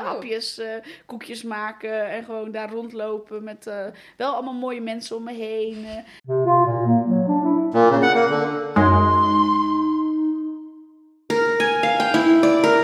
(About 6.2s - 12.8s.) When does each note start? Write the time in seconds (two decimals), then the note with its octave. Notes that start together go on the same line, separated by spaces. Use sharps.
6.27 C3
6.46 F4
6.65 A#2
6.86 A#3
7.06 F#3
7.28 D4
7.44 E4
7.74 A#2
7.90 C#3
8.02 F#5
8.15 A#3
8.30 D3
8.76 F#2 G#3 D#4 C6
11.30 A#4
11.60 G#5
11.83 F5
12.00 G5
12.14 E4
12.43 D5
12.64 A#4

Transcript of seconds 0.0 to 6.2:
hapjes, eh, koekjes maken en gewoon daar rondlopen met eh, wel allemaal mooie mensen om me heen.